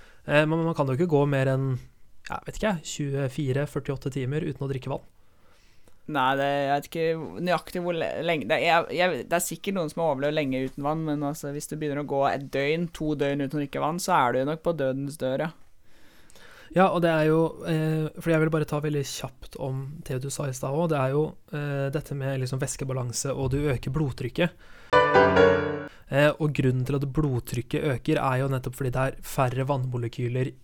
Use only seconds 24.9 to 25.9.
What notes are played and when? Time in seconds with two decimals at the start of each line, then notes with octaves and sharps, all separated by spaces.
24.93 D3 B4 D5
25.14 F#2 G4 B4
25.36 D3 A#4 C#5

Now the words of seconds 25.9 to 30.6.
Eh, og grunnen til at blodtrykket øker, er jo nettopp fordi det er færre vannmolekyler